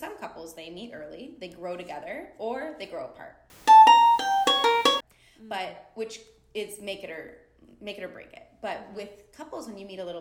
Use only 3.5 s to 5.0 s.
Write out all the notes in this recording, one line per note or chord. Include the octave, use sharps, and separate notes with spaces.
A5
A#5
G5
C#5
A#4
C#5